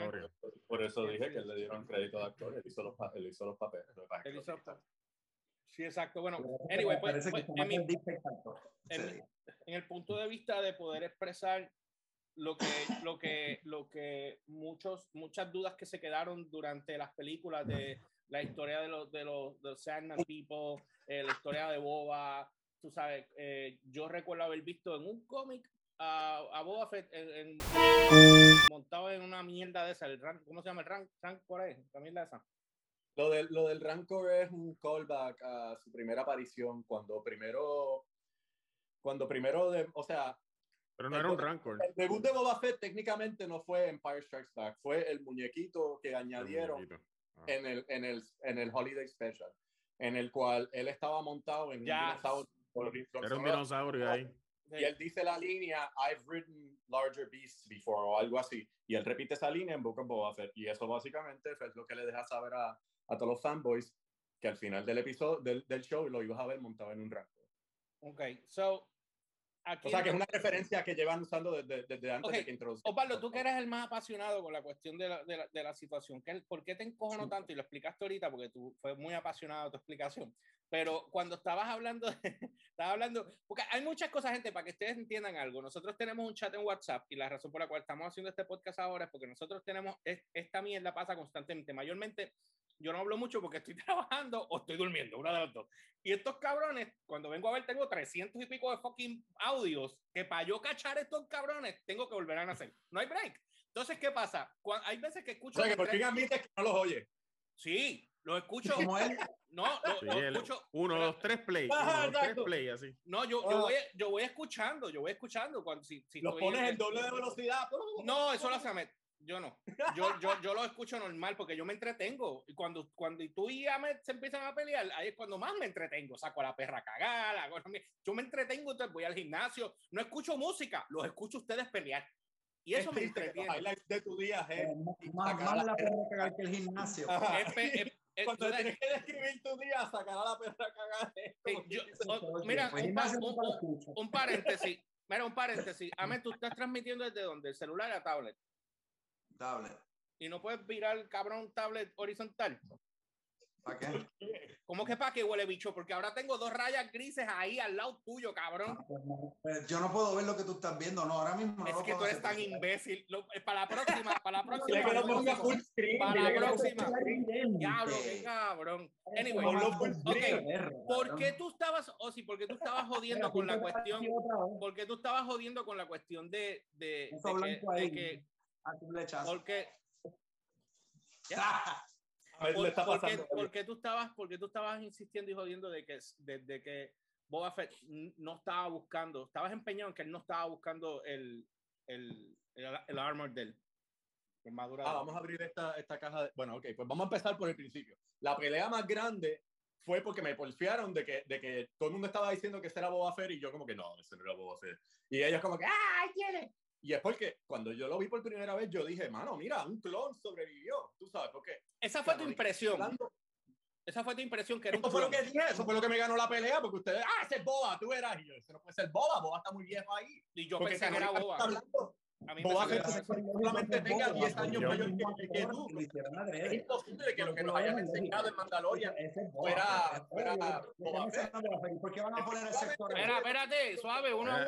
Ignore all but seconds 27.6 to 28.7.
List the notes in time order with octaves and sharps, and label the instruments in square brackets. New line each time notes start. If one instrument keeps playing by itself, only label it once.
[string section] E4 A#4
[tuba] D#3 [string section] D6 A6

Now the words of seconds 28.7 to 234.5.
montado en una mierda de esa, el rank, ¿cómo se llama el rank? por ahí, la mierda esa. Lo del, lo del Rancor es un callback a su primera aparición cuando primero, cuando primero, de, o sea, Pero no era un Rancor. el debut de Boba Fett técnicamente no fue Empire Strikes Back, fue el muñequito que añadieron Muñequito. Ah. en el, en el, en el Holiday Special, en el cual él estaba montado en Ya. un dinosaurio. Era un dinosaurio ahí. Y él dice la línea, I've written larger beasts before, o algo así. Y él repite esa línea en Book of Boba Fett. Y eso básicamente es lo que le deja saber a, a todos los fanboys que al final del episodio, del, del show, lo ibas a ver montado en un rango. Ok, so. Aquí O sea, que es una referencia que llevan usando desde, desde antes Ok. de que introducieron. Osvaldo, tú que eres el más apasionado con la cuestión de la, de la, de la situación, ¿qué- ¿por qué te encojonó tanto? Y lo explicaste ahorita porque tú fue muy apasionado tu explicación. Pero cuando estabas hablando, de- estabas hablando, porque hay muchas cosas, gente, para que ustedes entiendan algo. Nosotros tenemos un chat en WhatsApp y la razón por la cual estamos haciendo este podcast ahora es porque nosotros tenemos, es- esta mierda pasa constantemente. Mayormente, yo no hablo mucho porque estoy trabajando o estoy durmiendo, una de las dos. Y estos cabrones, cuando vengo a ver, tengo 300 y pico de fucking audios que para yo cachar estos cabrones tengo que volver a nacer. No hay break. Entonces, ¿qué pasa? Cuando, hay veces que O escucho. sea, que por fin admites que no los oye. Sí, lo escucho. Como él, No, lo, Sí, lo el- escucho. uno, pero- dos, tres play. Ajá, Uno, dos, tres play, así. No, yo, Ah. yo, voy, yo voy escuchando, yo voy escuchando. Cuando, si, si Los estoy pones en- en doble de velocidad. No, eso lo hace Ahmed. Yo no. Yo, yo, yo lo escucho normal porque yo me entretengo. Y cuando, cuando tú y Ahmed se empiezan a pelear, ahí es cuando más me entretengo. Saco a la perra a cagar. hago. Yo me entretengo, entonces voy al gimnasio. No escucho música, los escucho ustedes pelear. Y eso Es me entretiene. de tu día, eh, más, más la perra cagar que el gimnasio. Es es- es- Cuando tú sabes- tienes que describir tu día, sacar a la perra a cagar. es Sí, como yo- que dices, o- mira, un, pa- paréntesis. Mira, un paréntesis. Ahmed, tú estás transmitiendo desde dónde? ¿El celular a tablet? Tablet. Y no puedes virar, cabrón, tablet horizontal. ¿Para qué? ¿Cómo que para qué huele bicho? Porque ahora tengo dos rayas grises ahí al lado tuyo, cabrón. Pues yo no puedo ver lo que tú estás viendo, no, ahora mismo no Es lo que puedo tú eres tan imbécil. Lo- eh, para la próxima, para la próxima. que lo ponga full screen. Para dile la próxima. Diablo, qué cabrón. Anyway, Ponlo full ok, screen. ¿por qué tú estabas, o sí, por qué tú estabas jodiendo con la cuestión, por qué tú estabas jodiendo con la cuestión de, de, Eso de que, de que, porque, ver, por, le está por qué- pasando. por qué tú estabas, por qué tú estabas insistiendo y jodiendo de que, de, de que Boba Fett no estaba buscando, estabas empeñado en que él no estaba buscando el, el, el, el armor del armadura Ah, vamos a abrir esta, esta caja. De... Bueno, ok, pues vamos a empezar por el principio. La pelea más grande fue porque me porfiaron de que, de que todo el mundo estaba diciendo que ese era Boba Fett y yo como que no, ese no era Boba Fett. Y ellos como que, ¡ah, quién es! Y es porque cuando yo lo vi por primera vez, yo dije, mano, mira, un clon sobrevivió. Tú sabes, porque... Esa fue tu impresión. hablando- Esa fue tu impresión que era un Eso fue lo que dije, eso fue lo que me ganó la pelea, porque ustedes, ah, ese es Boba, tú eras. Y yo, ese no puede ser Boba, Boba está muy viejo ahí. Y yo Porque pensé que era Boba. hablando, A mí me Boba eso. solamente tenga 10 años Yo- mayor que, que tú. Es imposible que lo que nos hayan enseñado en Mandalorian fuera- fuera Boba Fett. ¿Por qué van a poner ese espérate, suave, uno a Eh.